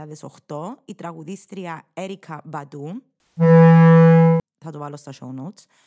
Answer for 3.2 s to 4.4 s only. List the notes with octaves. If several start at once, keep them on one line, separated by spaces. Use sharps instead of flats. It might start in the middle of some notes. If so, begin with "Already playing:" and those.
E3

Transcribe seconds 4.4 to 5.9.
θα το βάλω στα show notes,